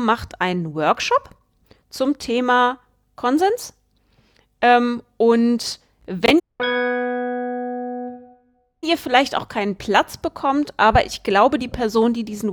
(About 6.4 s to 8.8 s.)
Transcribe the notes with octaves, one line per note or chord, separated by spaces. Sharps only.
B3 F#5 G#6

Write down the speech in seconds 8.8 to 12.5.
ihr vielleicht auch keinen Platz bekommt, aber ich glaube, die Person, die diesen